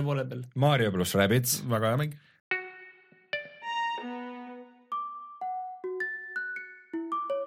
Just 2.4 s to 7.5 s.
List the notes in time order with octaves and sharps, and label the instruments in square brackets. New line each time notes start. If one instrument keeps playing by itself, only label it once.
[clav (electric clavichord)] F#4
D5
[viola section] A#5
B3
[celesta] D6
F#5
F#4
A6
F#6
C#7
E4
D6
C#5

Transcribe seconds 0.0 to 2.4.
poole peal. Mario pluss Rabbids. väga hea mäng